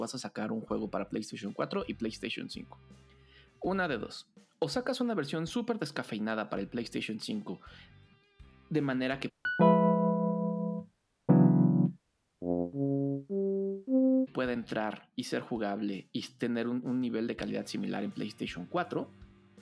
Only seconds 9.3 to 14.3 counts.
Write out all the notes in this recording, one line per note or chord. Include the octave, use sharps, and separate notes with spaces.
F#6
F3 G#3 B4 E5 B5
C#3 E3 F#3 B3 D4 E4
F2
C#3
G3
C4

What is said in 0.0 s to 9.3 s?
vas a sacar un juego para PlayStation 4 y PlayStation 5. Una de dos. O sacas una versión súper descafeinada para el PlayStation 5 de manera que